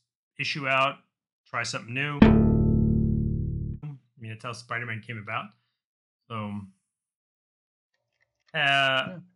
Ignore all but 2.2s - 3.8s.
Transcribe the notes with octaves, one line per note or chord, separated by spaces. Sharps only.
D1 F2 A3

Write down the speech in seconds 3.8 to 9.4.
I mean, that's how Spider Man came about. So, uh,